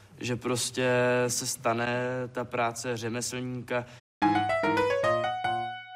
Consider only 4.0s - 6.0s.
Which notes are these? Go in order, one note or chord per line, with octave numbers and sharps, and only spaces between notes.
G#2 E3 G#5
F#5
E5
G#2 E3 A#4
B4
C#5
A#2 D#5
F#5
A#2 F#5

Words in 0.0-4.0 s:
Že prostě se stane ta práce řemeslníka,